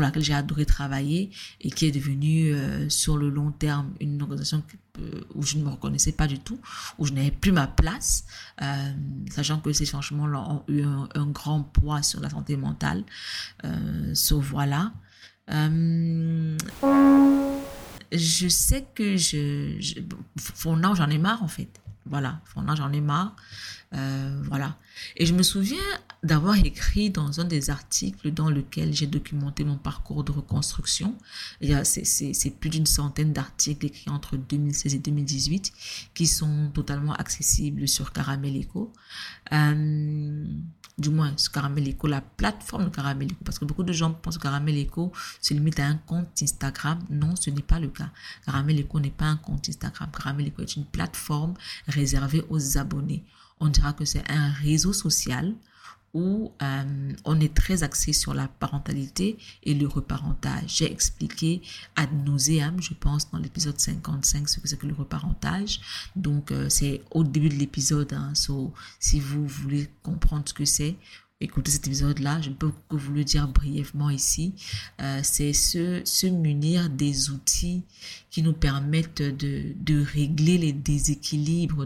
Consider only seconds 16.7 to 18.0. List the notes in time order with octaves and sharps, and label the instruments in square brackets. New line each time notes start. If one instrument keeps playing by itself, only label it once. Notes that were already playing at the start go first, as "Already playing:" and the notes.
[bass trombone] C#4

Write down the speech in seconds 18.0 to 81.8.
je sais que je, je fondant j'en ai marre en fait. Voilà, fondant j'en ai marre. Euh, voilà. Et je me souviens d'avoir écrit dans un des articles dans lequel j'ai documenté mon parcours de reconstruction. Il y a, c'est, plus d'une centaine d'articles écrits entre 2016 et 2018 qui sont totalement accessibles sur Caramel Eco. Euh, du moins ce Caramel Eco, la plateforme de Caramel Eco, parce que beaucoup de gens pensent que Caramel Eco se limite à un compte Instagram. Non, ce n'est pas le cas. Caramel Eco n'est pas un compte Instagram. Caramel Eco est une plateforme réservée aux abonnés. On dira que c'est un réseau social où euh, on est très axé sur la parentalité et le reparentage. J'ai expliqué ad nauseam, je pense, dans l'épisode 55, ce que c'est que le reparentage. Donc, euh, c'est au début de l'épisode. Hein, so, si vous voulez comprendre ce que c'est, écoutez cet épisode-là. Je ne peux que vous le dire brièvement ici. Euh, c'est se, se munir des outils qui nous permettent de, de régler les déséquilibres